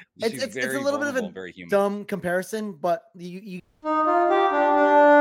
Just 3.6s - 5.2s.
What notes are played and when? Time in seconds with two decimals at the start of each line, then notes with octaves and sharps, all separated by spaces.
3.85 D#4
4.06 F4
4.30 G4
4.52 D4
4.75 D4